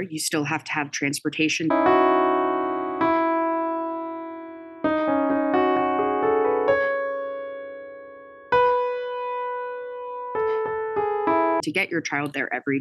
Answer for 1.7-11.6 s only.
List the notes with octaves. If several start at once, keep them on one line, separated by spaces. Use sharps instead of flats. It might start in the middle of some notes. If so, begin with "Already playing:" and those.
Already playing: C#4 D#4 E4
F#4
E4
D#4
C#4
D#4
F#4
F#4
G#4
A4
B4
C#5
B4
A4
A4
G#4
E4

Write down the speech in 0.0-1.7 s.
you still have to have transportation